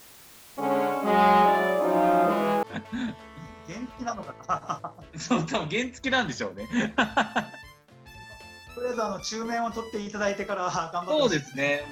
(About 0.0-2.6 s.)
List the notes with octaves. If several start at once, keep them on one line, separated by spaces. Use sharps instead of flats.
D3 G#3 C#4
F#3 G#3
F#3 C#4 E4 G#4 D5
F3 F#3 C#4 D#4 F4
E3 G#3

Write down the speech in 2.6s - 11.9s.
元気なのかな？そう、多分原付なんでしょうね。とりあえずあの中面を取っていただいてから頑張ってそうですね。